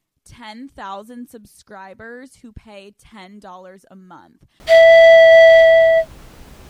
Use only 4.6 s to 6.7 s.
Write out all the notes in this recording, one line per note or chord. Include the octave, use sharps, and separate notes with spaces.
E5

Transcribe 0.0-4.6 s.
ten thousand subscribers who pay ten dollars a month.